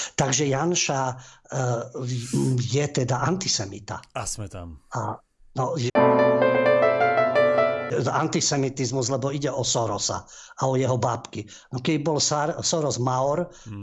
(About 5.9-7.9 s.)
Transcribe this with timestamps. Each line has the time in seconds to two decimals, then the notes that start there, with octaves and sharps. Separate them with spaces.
5.95 B2 A3 C4 D5
6.19 D5
6.42 C5
6.55 C5
6.66 D5
6.82 E5
7.00 F5
7.17 E5
7.35 D5
7.58 E5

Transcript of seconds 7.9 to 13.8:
antisemitizmus, lebo ide o Sorosa a o jeho bábky. No, keď bol Soros Maor, hmm.